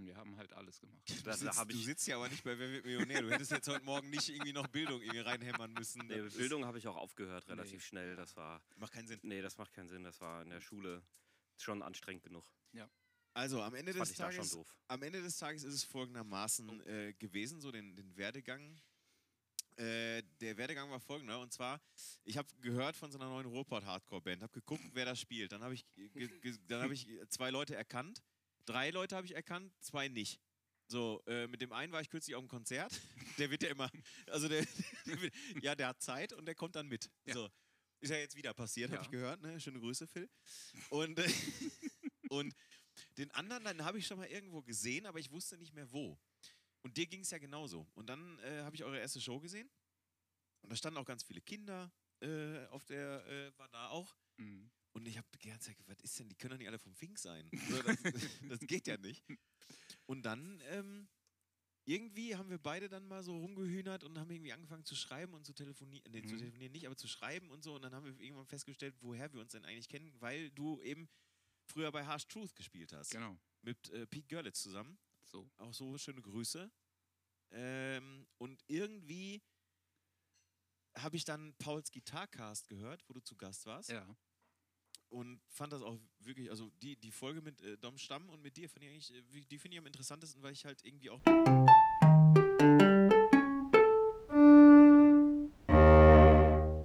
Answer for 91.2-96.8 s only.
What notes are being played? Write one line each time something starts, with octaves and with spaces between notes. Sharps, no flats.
E4
C3
A5
D#3
G4
D3
G3
A4
C#4
A4
D4
D#2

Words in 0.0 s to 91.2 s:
Wir haben halt alles gemacht. Du Da, da sitzt, hab du ich, sitzt ja aber nicht bei Wer wird Millionär. Du hättest jetzt heute Morgen nicht irgendwie noch Bildung irgendwie reinhämmern müssen. nee, Bildung habe ich auch aufgehört, relativ Nee. schnell. Das war. Macht keinen Sinn. Nee, das macht keinen Sinn. Das war in der Schule schon anstrengend genug. Ja. Also am Ende des da Tages, am Ende des Tages ist es Oh. folgendermaßen äh, gewesen, so den, den Werdegang. Äh, der Werdegang war folgender und zwar, ich habe gehört von so einer neuen Ruhrpott Hardcore Band, habe geguckt, wer da spielt. Dann habe ich, dann habe ich zwei Leute erkannt, drei Leute habe ich erkannt, zwei nicht. So, äh, mit dem einen war ich kürzlich auf einem Konzert. Der wird ja immer, also der, der wird, ja, der hat Zeit und der kommt dann mit. Ja. So, ist ja jetzt wieder passiert, habe Ja. ich gehört. Ne? Schöne Grüße, Phil. Und, äh, und den anderen, dann habe ich schon mal irgendwo gesehen, aber ich wusste nicht mehr wo. Und dir ging es ja genauso. Und dann äh, habe ich eure erste Show gesehen. Und da standen auch ganz viele Kinder äh, auf der, äh, war da auch. Mhm. Und ich habe die ganze Zeit was ist denn, die können doch nicht alle vom Fink sein. So, das, das geht ja nicht. Und dann, ähm, irgendwie haben wir beide dann mal so rumgehühnert und haben irgendwie angefangen zu schreiben und zu telefonieren. Nee, zu Mhm. telefonieren nicht, aber zu schreiben und so. Und dann haben wir irgendwann festgestellt, woher wir uns denn eigentlich kennen, weil du eben früher bei Harsh Truth gespielt hast. Genau. Mit äh, Pete Görlitz zusammen. So. Auch so schöne Grüße. Ähm, und irgendwie habe ich dann Pauls Gitarcast gehört, wo du zu Gast warst. Ja. Und fand das auch wirklich, also die, die Folge mit äh, Dom Stamm und mit dir, fand ich eigentlich, äh, die finde ich am interessantesten, weil ich halt irgendwie auch